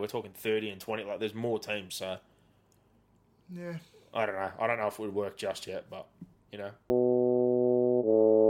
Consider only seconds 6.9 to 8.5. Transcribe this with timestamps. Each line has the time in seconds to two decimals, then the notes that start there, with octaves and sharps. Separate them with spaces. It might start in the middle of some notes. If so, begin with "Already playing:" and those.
Already playing: B2
8.03 A2